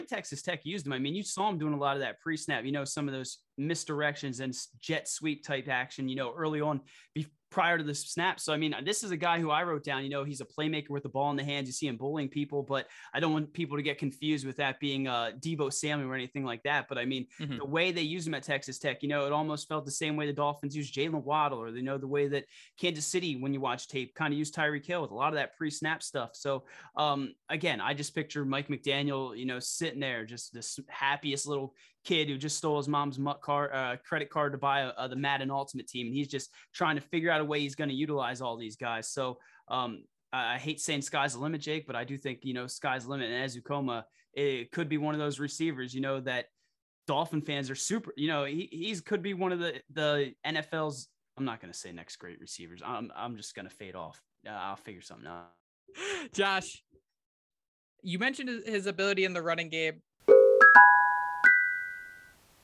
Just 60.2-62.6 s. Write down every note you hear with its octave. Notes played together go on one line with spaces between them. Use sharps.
G#4 A#4 C5
E6 G#6
G#5 B5 F#6 G#6
F#6 G6 B6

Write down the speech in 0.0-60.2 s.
Texas Tech used him. I mean, you saw him doing a lot of that pre-snap, you know, some of those misdirections and jet sweep type action, you know, early on be- prior to the snap. So, I mean, this is a guy who I wrote down, you know, he's a playmaker with the ball in the hands. You see him bullying people, but I don't want people to get confused with that being uh, Deebo Samuel or anything like that. But I mean, mm-hmm. the way they use him at Texas Tech, you know, it almost felt the same way the Dolphins use Jaylen Waddle or, you know, the way that Kansas City, when you watch tape, kind of use Tyreek Hill with a lot of that pre snap stuff. So, um, again, I just picture Mike McDaniel, you know, sitting there, just this happiest little kid who just stole his mom's card, uh, credit card to buy uh, the Madden Ultimate Team. And he's just trying to figure out a way he's going to utilize all these guys. So um, I hate saying sky's the limit, Jake, but I do think, you know, sky's the limit. And Ezukanma, it could be one of those receivers, you know, that Dolphin fans are super, you know, he he's could be one of the, the NFL's, I'm not going to say next great receivers. I'm, I'm just going to fade off. Uh, I'll figure something out. Josh, you mentioned his ability in the running game.